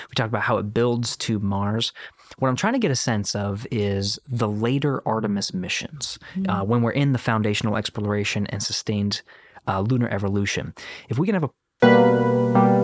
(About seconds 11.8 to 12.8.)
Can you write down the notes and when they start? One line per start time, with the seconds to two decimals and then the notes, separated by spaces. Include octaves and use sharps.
11.82 B2 G3 A#3 B4
12.55 B2 G3 A#3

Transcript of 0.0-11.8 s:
We talked about how it builds to mars. What i'm trying to get a sense of is the later artemis missions uh, when we're in the foundational exploration and sustained uh, lunar evolution. If we can have a